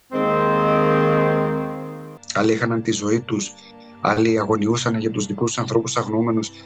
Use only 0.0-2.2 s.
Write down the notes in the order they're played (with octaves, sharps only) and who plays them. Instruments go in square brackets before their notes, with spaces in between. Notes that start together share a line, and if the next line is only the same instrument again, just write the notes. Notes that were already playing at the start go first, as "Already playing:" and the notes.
[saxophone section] D#2 D#3 G#3 C4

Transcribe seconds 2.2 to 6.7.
άλλοι είχαν τη ζωή τους άλλοι αγωνιούσαν για τους δικούς τους ανθρώπους αγνοούμενους